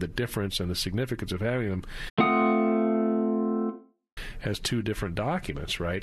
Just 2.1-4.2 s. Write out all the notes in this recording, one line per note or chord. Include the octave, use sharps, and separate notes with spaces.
A3 C4 F4 F#5 D#6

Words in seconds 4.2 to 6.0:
as two different documents, right?